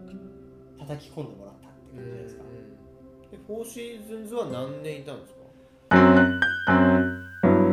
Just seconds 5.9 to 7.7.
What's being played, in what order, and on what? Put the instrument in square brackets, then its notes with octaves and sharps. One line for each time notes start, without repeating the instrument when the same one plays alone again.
[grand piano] F#2 F#3 C4 F#6
F#6
G6
F#2 F#3 C4 F#6
G2 F#3 B3 E4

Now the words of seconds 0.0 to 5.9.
叩き込んでもらったって感じですか、でフォーシーズンズは何年いたんですか